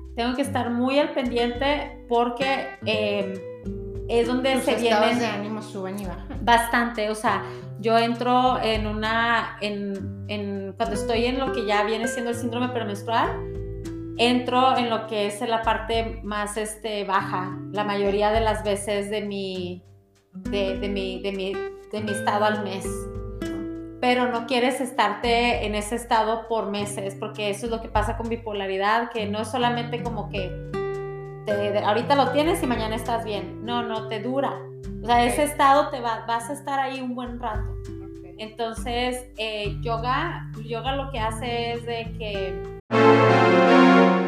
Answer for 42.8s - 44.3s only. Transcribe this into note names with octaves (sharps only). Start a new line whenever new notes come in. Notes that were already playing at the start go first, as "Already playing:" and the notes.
A#2 A3 C#4 A4 C5
F#3 C4 F4 C5
F#3 C4 F4 A#4 C#5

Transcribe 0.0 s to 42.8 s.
Tengo que estar muy al pendiente porque eh, es donde Tus se vienen de ánimo suben y bajan. bastante, o sea, yo entro en una, en, en- cuando estoy en lo que ya viene siendo el síndrome premenstrual, entro en lo que es la parte más este, baja, la mayoría de las veces de mi, de, de mi, de, mi, de mi estado al mes. Pero no quieres estarte en ese estado por meses, porque eso es lo que pasa con bipolaridad, que no es solamente como que te- ahorita lo tienes y mañana estás bien. No, no, te dura. O sea, ese Ok. estado te va, vas a estar ahí un buen rato. Ok. Entonces, eh, yoga, yoga lo que hace es de que